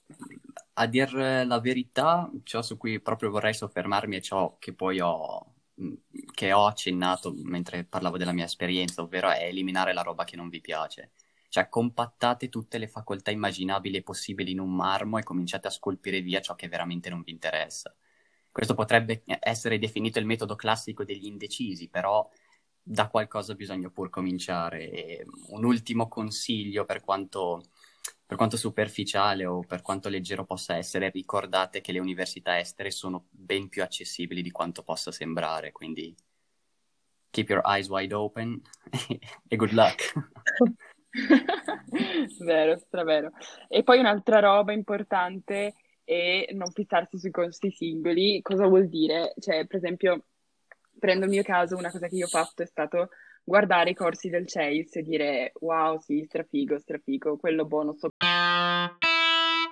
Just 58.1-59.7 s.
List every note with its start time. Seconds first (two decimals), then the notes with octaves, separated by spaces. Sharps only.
58.22 F3
59.03 E4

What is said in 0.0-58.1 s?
A dire la verità, ciò su cui proprio vorrei soffermarmi è ciò che poi ho, che ho accennato mentre parlavo della mia esperienza, ovvero è eliminare la roba che non vi piace cioè compattate tutte le facoltà immaginabili e possibili in un marmo e cominciate a scolpire via ciò che veramente non vi interessa. Questo potrebbe essere definito il metodo classico degli indecisi, però da qualcosa bisogna pur cominciare. E un ultimo consiglio per quanto, per quanto superficiale o per quanto leggero possa essere, ricordate che le università estere sono ben più accessibili di quanto possa sembrare, quindi keep your eyes wide open e good luck. vero, stravero. E poi un'altra roba importante è non fissarsi sui costi singoli. Cosa vuol dire? Cioè, per esempio, prendo il mio caso, una cosa che io ho fatto è stato guardare i corsi del Chase e dire wow, sì, strafigo, strafigo, quello boh, non so